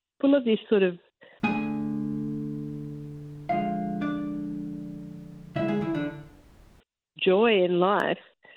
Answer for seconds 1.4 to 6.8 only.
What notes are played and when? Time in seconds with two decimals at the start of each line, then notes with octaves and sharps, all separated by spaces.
1.43 D3 A3 G#4 G#5
3.49 D3 F3 G#3 F4 F5
4.01 D4 D5
5.56 D3 G#3 E4 E5
5.68 G#3 G#4
5.81 E3 E4
5.95 D3 D4